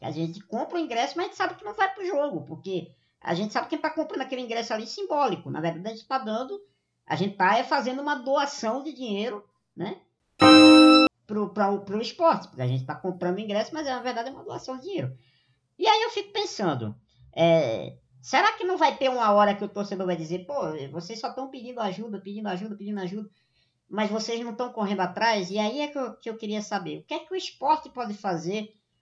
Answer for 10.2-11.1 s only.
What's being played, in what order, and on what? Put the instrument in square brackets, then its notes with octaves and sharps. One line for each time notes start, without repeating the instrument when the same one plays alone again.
[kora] C4 G5 [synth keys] D#4 [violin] E6